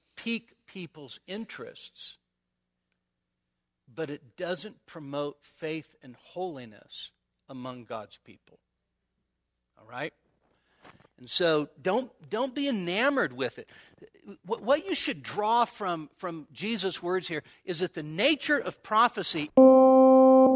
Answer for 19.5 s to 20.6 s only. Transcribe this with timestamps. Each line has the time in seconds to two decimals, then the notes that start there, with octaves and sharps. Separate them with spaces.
19.57 C4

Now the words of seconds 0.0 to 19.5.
pique people's interests, but it doesn't promote faith and holiness among God's people. All right? And so don't, don't be enamored with it. What you should draw from, from Jesus' words here is that the nature of prophecy